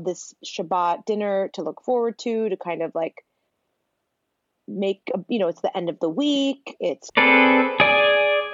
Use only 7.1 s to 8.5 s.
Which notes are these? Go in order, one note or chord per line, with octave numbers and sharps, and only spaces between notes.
C4 G#4 A4 B4 D5
G#4 D5 G#5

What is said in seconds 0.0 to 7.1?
this Shabbat dinner to look forward to, to kind of like make, a, you know, it's the end of the week. It's